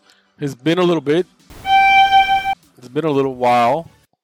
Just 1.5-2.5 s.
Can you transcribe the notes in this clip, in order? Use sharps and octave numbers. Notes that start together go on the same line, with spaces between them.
G5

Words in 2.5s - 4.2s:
it's been a little while